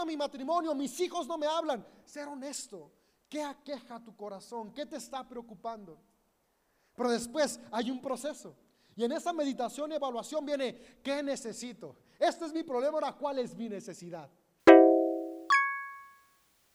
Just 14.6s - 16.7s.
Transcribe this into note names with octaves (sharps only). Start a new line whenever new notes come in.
E4 G4 C5 D#5 E5 F#5
C#6 G#6 C#7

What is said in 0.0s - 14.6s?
mi matrimonio, mis hijos no me hablan. Ser honesto, ¿qué aqueja tu corazón? ¿Qué te está preocupando? Pero después hay un proceso. Y en esa meditación y evaluación viene, ¿qué necesito? Este es mi problema, ahora, ¿cuál es mi necesidad?